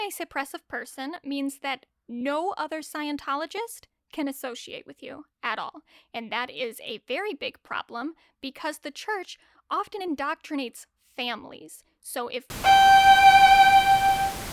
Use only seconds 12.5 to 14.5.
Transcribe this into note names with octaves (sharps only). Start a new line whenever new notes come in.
G5